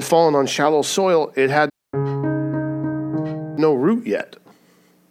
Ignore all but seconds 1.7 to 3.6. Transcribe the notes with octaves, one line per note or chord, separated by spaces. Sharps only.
C#3
D#4
D#4
D#4
D#3